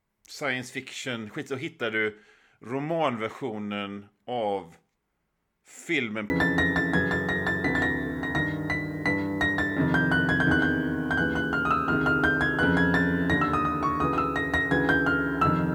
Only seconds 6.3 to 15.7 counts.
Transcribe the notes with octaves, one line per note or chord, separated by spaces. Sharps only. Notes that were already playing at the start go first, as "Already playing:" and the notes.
Already playing: F2 C#3 E3 B6
A6
A#6
A6
F#2 C#3 E3 G#6
A6
A#6
A6
D2 C3 E3 B6
A6
A#6
A#6
G2 D#3 A#6
B6
G2 E3 B6
A#6
A6
F2 C3 D#3
G6
F#6
G#6
G6
E2 C3 D#3 F#6
G6
G6
D#2 C#3 E3 F#6
F#6
F6
D#6
E6
C#2 C3 D#3 F6
F6
G6
G#6
F2 C#3 E3 F#6
G#6
A6
D#2 D3 A#6
E6
D#6
D#6
C#6
D2 C#3 E3 D#6
D#6
E6
A#6
A#6
D2 C#3 E3 G#6
G6
F6
F2 C3 D#3 E6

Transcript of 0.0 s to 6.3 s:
science fiction, skit så hittar du romanversionen av filmen